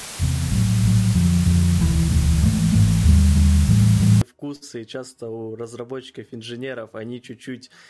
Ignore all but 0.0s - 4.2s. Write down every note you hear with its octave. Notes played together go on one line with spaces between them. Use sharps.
F#1 E2 C3
A#1 A2 F#3
A#1 A2 F#3
F2 D3 F3
F2 D3 F3
E1 D2 C#3 E3
E1 D2 C#3 E3
G#1 G#2 E3 A3
G#1 G#2 E3 A3
D#2 D3 G3
D#2 D3 G3
A#1 A2 E3 G3
A2 E3 G3